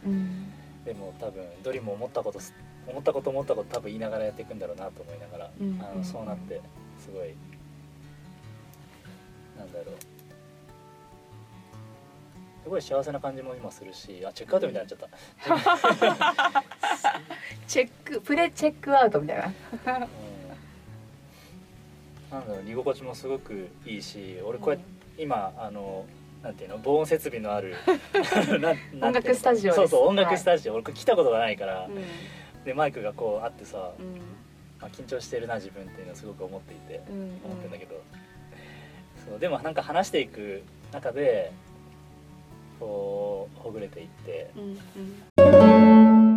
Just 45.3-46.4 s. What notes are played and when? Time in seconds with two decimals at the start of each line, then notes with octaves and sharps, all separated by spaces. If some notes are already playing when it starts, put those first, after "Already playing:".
45.38 C#5
45.45 D4
45.53 C#5
45.60 A3